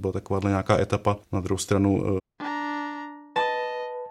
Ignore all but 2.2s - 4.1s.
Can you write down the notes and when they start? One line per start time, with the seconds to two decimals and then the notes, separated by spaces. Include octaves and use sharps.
2.39 D4 A#5
3.36 B4 D#5 A5